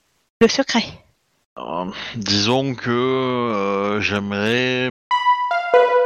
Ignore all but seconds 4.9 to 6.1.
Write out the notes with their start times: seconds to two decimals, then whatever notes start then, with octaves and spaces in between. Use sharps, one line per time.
5.11 B5
5.51 F5
5.74 B4